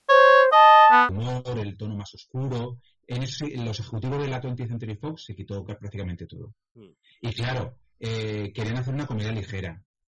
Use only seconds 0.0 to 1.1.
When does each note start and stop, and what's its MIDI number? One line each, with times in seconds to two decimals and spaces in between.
0.09 0.52 72
0.09 0.42 73
0.52 0.85 75
0.52 0.99 81
0.91 1.04 59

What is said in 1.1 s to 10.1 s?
humor, el tono más oscuro, en, los ejecutivos de la 20th Century Fox se quitó prácticamente todo. Mm, Y claro, eh, querían hacer una comedia ligera.